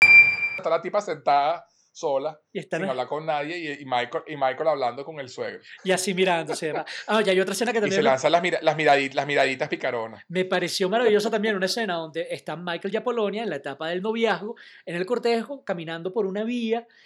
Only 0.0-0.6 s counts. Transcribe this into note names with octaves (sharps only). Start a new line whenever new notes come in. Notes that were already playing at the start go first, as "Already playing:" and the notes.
D7